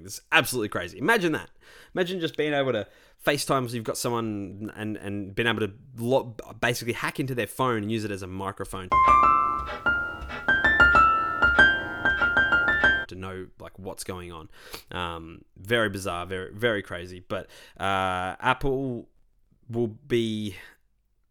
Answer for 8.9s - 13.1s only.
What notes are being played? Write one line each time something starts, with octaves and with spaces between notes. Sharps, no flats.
C6
D6
E6
F6
G6
A6
F6
E6
F6
G6
G6
F6
G6
F6
A6
G6